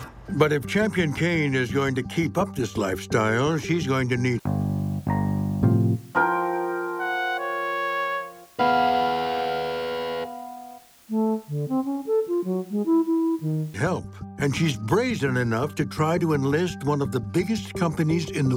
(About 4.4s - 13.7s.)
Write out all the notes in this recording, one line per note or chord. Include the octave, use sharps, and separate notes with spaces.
G1
G1 A#5
A2 C3 F3
F3 A#4 G5
F#5
C#5
B3 G#4 B4 F5
A3
D3
C4
C#4
A4
F4
F#3
G#3
E4
E4
D#3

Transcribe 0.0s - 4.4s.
But if Champion Cane is going to keep up this lifestyle, she's going to need